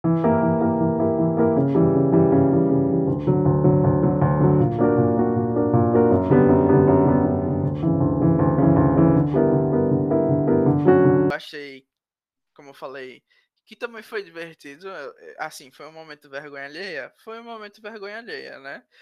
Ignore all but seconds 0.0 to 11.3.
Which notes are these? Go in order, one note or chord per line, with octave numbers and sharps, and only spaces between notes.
E3
A#3 E4 G4 A#4
E3
A#3 E4 G4 A#4
E3
A#3 E4 G4 A#4
E3
A#3 E4 G4 A#4
C#3
E3 G3
C#3
E3 G3
C#3
E3 G3
C#3
E3 G3
D2
D3 F#3
D2
D3 F#3
D2
D3 F#3
D2
D3 F#3
A#2
A#3 D4 F#4 A#4
A#2
A#3 D4 F#4 A#4
A#2
A#3 D4 F#4 A#4
A#2
A#3 D4 F#4 A#4
F#2
D3 G3 B3
F#2
D3 G3 B3
F#2
D3 G3 B3
F#2
D3 G3 B3
D2
C#3 E3
D2
C#3 E3
D2
C#3 E3
D2
C#3 E3
D3
G3 B3 E4 A#4
D3
G3 B3 E4 A#4
D3
G3 B3 E4 A#4
D3
G3 B3 E4 A#4
D3
F#3 C#4 F#4
D3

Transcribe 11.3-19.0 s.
achei, como eu falei, que também foi divertido. Assim, foi um momento vergonha alheia? Foi um momento vergonha alheia, né?